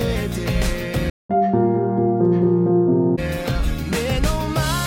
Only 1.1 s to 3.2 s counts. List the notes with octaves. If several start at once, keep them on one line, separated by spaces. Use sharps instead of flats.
G3 F5
A#2
G3
A#2
F3
F3
F3
C3